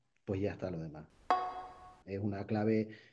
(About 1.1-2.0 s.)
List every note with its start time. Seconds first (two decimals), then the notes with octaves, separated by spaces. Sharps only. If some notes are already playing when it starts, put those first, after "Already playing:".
1.30 F#4